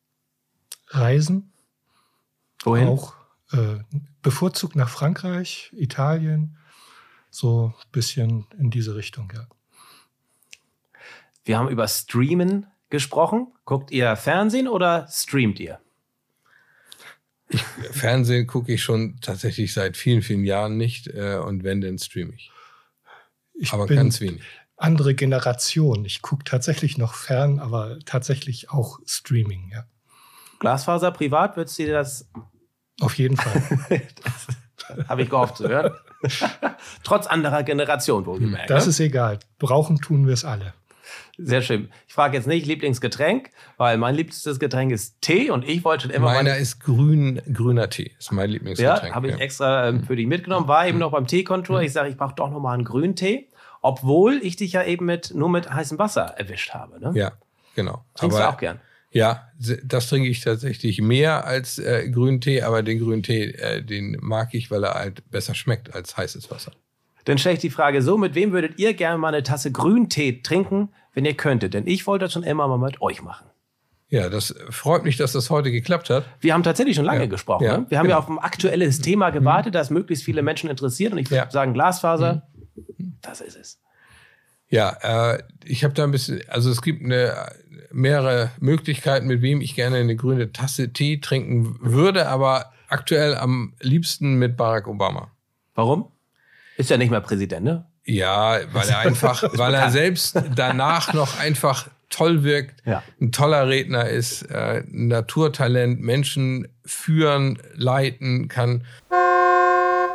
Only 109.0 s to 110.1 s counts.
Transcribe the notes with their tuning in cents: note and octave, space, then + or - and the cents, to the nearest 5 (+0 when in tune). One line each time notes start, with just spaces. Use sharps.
F#4 -45 C5 +10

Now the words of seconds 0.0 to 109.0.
Reisen. Wohin? Auch äh, bevorzugt nach Frankreich, Italien. So ein bisschen in diese Richtung, ja. Wir haben über Streamen gesprochen. Guckt ihr Fernsehen oder streamt ihr? Fernsehen gucke ich schon tatsächlich seit vielen, vielen Jahren nicht äh, und wenn, dann streame ich. Ich Aber bin ganz wenig. andere Generation. Ich gucke tatsächlich noch fern, aber tatsächlich auch Streaming, ja. Glasfaser privat, würdest du dir das, Auf jeden Fall. habe ich gehofft zu hören. Trotz anderer Generation, wohlgemerkt. Das ne? ist egal. Brauchen tun wir es alle. Sehr schön. Ich frage jetzt nicht Lieblingsgetränk, weil mein liebstes Getränk ist Tee und ich wollte schon immer Meiner ist grün, grüner Tee. Ist mein ja, Lieblingsgetränk. habe ich ja. extra ähm, für dich mitgenommen, war eben noch beim Teekontur. Ich sage, ich brauche doch noch mal einen Grüntee, obwohl ich dich ja eben mit nur mit heißem Wasser erwischt habe. Ne? ja, genau. Trinkst du auch gern? Ja, das trinke ich tatsächlich mehr als äh, grünen Tee, aber den grünen Tee, äh, den mag ich, weil er halt besser schmeckt als heißes Wasser. Dann stelle ich die Frage so, mit wem würdet ihr gerne mal eine Tasse Grüntee trinken, wenn ihr könntet? Denn ich wollte das schon immer mal mit euch machen. Ja, das freut mich, dass das heute geklappt hat. Wir haben tatsächlich schon lange Ja. gesprochen. Ja, ne? Wir haben ja genau. auf ein aktuelles Thema gewartet, das möglichst viele Menschen interessiert. Und ich würde Ja. sagen, Glasfaser, das ist es. Ja, äh, ich habe da ein bisschen, also es gibt eine, mehrere Möglichkeiten, mit wem ich gerne eine grüne Tasse Tee trinken würde, aber aktuell am liebsten mit Barack Obama. Warum? Ist ja nicht mehr Präsident, ne? Ja, weil er einfach, weil er selbst danach noch einfach toll wirkt, Ja. ein toller Redner ist, äh, ein Naturtalent, Menschen führen, leiten kann